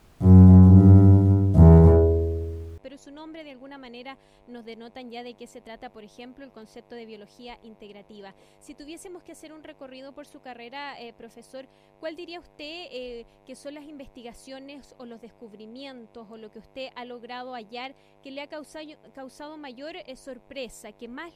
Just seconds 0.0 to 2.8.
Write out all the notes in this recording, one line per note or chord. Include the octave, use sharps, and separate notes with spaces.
F#2
G2
E2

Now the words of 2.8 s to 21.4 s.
pero su nombre de alguna manera nos denotan ya de qué se trata, por ejemplo, el concepto de biología integrativa. Si tuviésemos que hacer un recorrido por su carrera, eh, profesor, ¿cuál diría usted eh, que son las investigaciones o los descubrimientos o lo que usted ha logrado hallar que le ha causado, causado mayor sorpresa que más